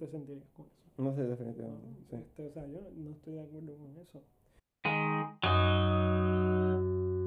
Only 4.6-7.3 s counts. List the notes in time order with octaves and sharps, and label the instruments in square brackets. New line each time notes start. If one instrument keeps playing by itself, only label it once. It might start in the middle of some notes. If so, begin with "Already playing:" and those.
[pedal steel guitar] D#3 G#3
[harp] F#2 [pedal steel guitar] F#3 D#4